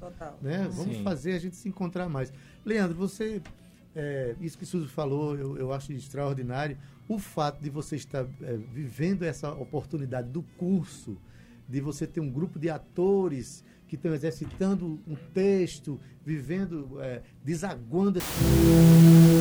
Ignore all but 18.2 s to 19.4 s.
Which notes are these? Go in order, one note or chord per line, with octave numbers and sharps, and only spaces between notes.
C#2 C3 E3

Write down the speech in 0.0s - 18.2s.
Total. Né? Vamos Sim. fazer a gente se encontrar mais. Leandro, você. É, isso que Suzy falou, eu, eu, acho extraordinário. O fato de você estar é, vivendo essa oportunidade do curso, de você ter um grupo de atores que estão exercitando um texto, vivendo, é, desaguando